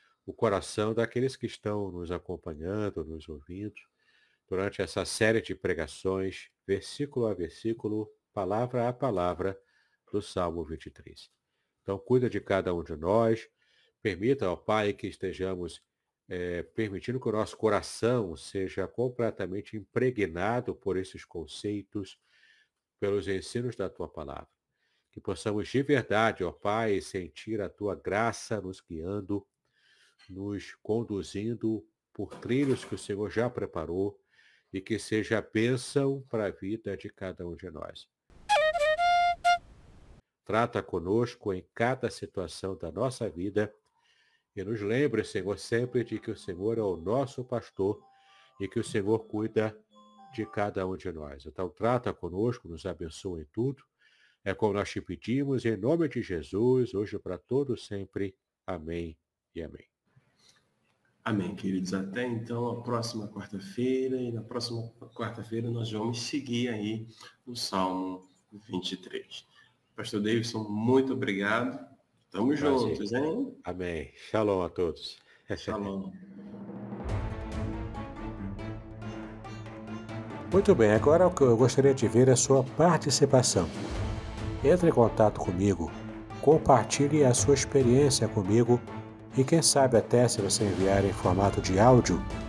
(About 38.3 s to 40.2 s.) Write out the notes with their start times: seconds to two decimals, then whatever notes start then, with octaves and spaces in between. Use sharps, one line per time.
38.49 G#5
38.56 D5
38.61 D#5
38.74 F5
38.79 D5
38.85 D#5
38.98 F5
39.45 F5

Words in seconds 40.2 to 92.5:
Trata conosco em cada situação da nossa vida e nos lembre, Senhor, sempre de que o Senhor é o nosso pastor e que o Senhor cuida de cada um de nós. Então, trata conosco, nos abençoa em tudo. É como nós te pedimos, em nome de Jesus, hoje para todos sempre. Amém e amém. Amém, queridos. Até então a próxima quarta-feira. E na próxima quarta-feira nós vamos seguir aí no Salmo 23. Pastor Davidson, muito obrigado. Tamo juntos, hein? Amém. Shalom a todos. Shalom. Muito bem, agora o que eu gostaria de ver é a sua participação. Entre em contato comigo, compartilhe a sua experiência comigo e quem sabe até se você enviar em formato de áudio,